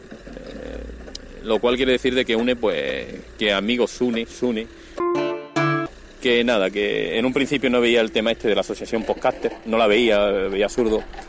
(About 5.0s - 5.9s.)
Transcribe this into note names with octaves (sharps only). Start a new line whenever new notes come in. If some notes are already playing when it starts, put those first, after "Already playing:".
Already playing: F4
A3 D4
D3 E4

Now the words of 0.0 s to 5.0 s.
Eh, lo cual quiere decir de que une, pues, que amigos une, une,